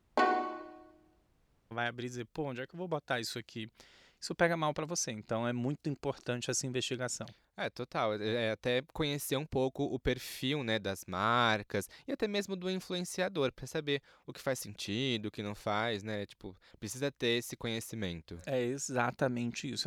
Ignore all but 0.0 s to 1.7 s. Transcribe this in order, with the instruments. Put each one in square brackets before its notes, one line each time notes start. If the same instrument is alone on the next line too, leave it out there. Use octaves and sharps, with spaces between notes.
[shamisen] D#4 F4 F#4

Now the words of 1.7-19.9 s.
vai abrir e dizer, pô, onde é que eu vou botar isso aqui? Isso pega mal para você. Então é muito importante essa investigação. É, total. É, é até conhecer um pouco o perfil, né, das marcas e até mesmo do influenciador para saber o que faz sentido, o que não faz, né? Tipo, precisa ter esse conhecimento. É exatamente isso.